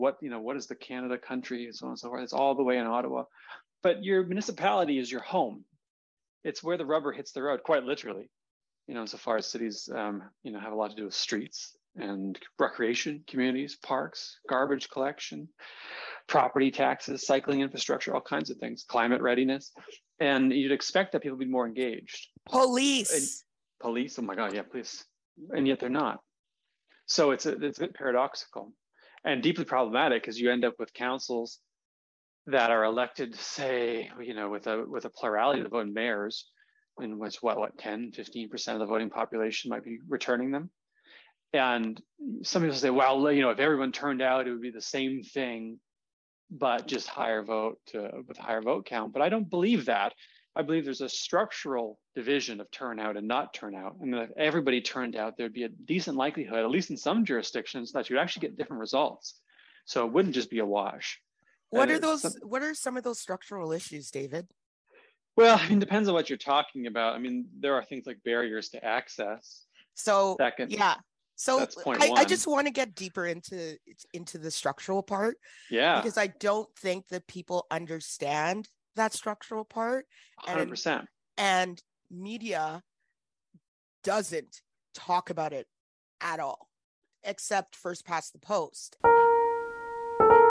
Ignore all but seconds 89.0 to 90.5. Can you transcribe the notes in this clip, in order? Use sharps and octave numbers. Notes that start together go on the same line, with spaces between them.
A#4
A4
A#4